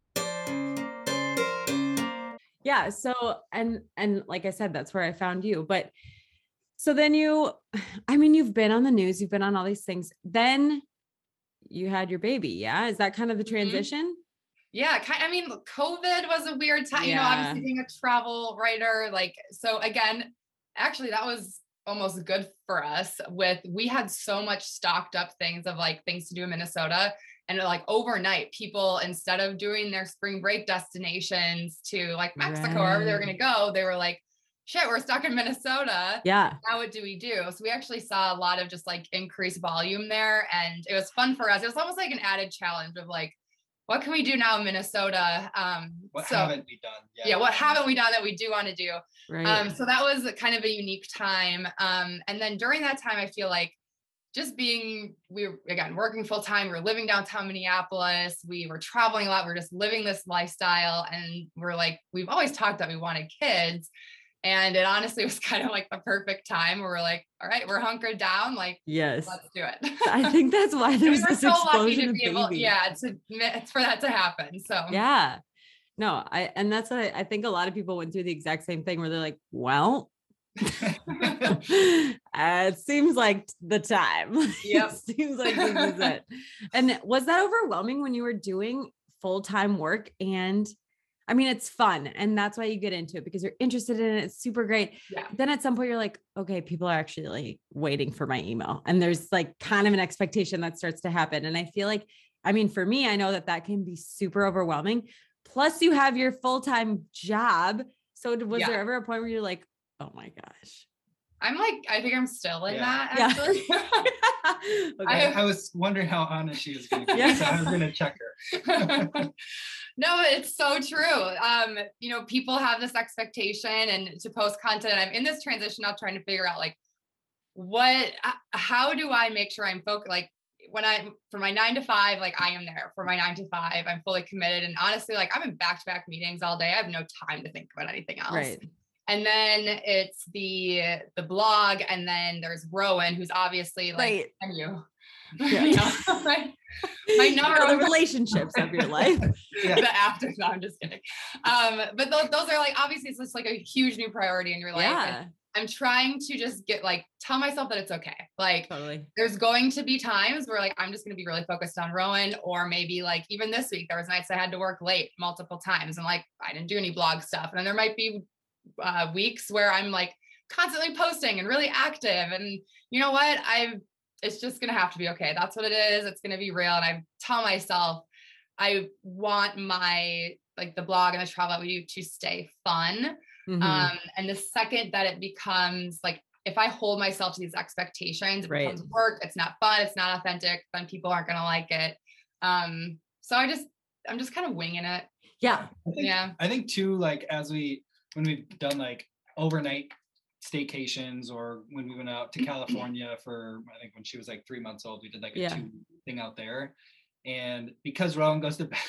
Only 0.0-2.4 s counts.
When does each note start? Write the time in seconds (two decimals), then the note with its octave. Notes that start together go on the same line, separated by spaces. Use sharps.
0.16 F3 C5 D5
0.47 C#3
0.77 A#3
1.06 C#3 C5 D5
1.37 F3 A#4 C5
1.67 C#3 C5 D5
1.97 A#3